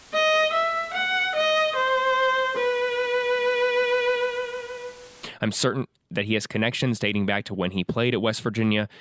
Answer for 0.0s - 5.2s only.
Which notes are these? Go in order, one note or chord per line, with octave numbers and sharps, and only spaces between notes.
D#5
E5
F#5
D#5
C5
B4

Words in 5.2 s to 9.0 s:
I'm certain that he has connections dating back to when he played at West Virginia.